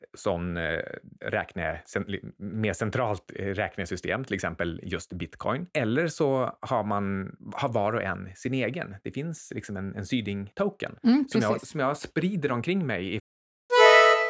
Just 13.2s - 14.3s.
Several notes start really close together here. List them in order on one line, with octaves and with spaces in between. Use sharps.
B4 B5 A4 E5 D#5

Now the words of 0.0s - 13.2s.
sån eh, räkne, mer centralt räknesystem, till exempel just bitcoin. Eller så har man har var och en sin egen. Det finns liksom en, en Syding-token mm, som, jag, som jag sprider omkring mig i